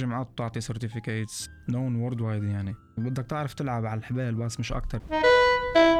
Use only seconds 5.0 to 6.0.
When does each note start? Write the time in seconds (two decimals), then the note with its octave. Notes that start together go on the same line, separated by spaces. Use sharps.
5.11 D#4
5.23 B4
5.75 E4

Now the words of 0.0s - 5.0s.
جامعات بتعطي certificates known worldwide يعني. بدك تعرف تلعب على الحبال بس مش أكتر